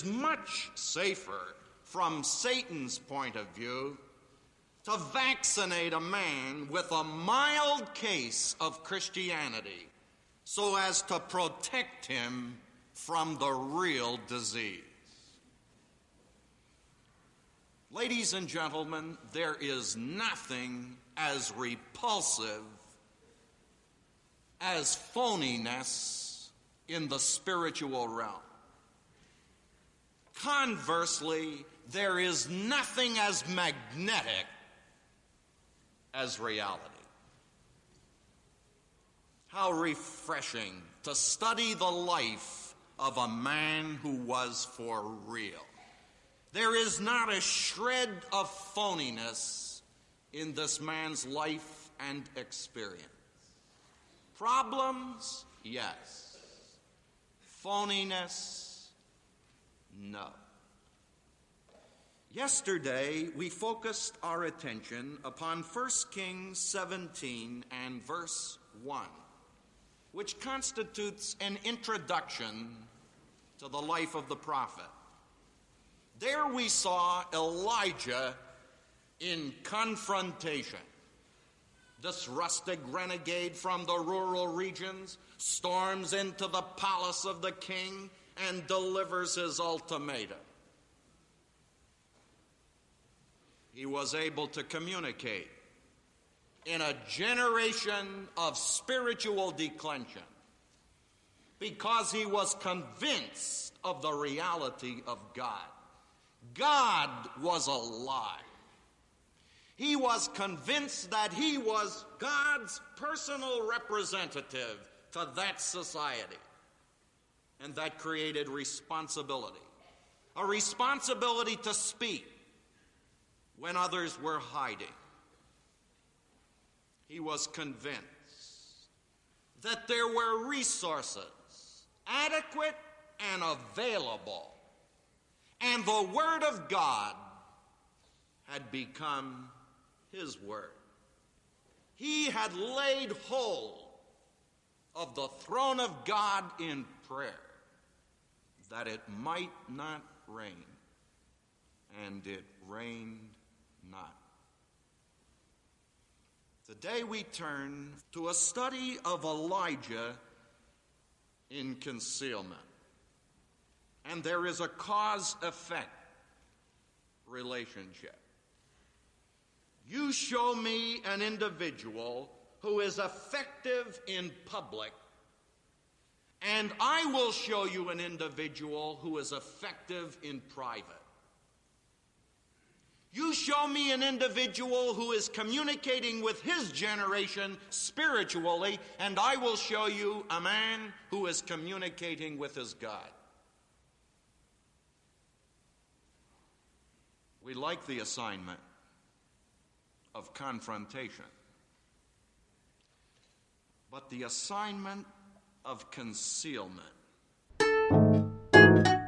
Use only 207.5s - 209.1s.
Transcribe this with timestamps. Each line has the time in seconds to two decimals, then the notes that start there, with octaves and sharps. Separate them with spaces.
207.60 A4
207.90 G#2 D#3 A3
208.53 G#2 E3 A3 D#4 F#4 G#4
208.85 F#4